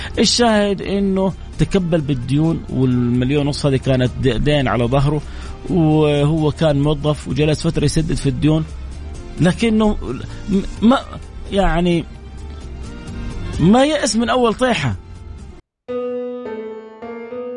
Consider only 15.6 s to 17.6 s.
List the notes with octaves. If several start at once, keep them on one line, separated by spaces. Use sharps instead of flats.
B3
A3
A#3
B3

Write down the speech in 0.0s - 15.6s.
الشاهد إنه تكبل بالديون والمليون ونص هذه كانت دين على ظهره وهو كان موظف وجلس فترة يسدد في الديون. لكنه ما يعني ما يأس من أول طيحة.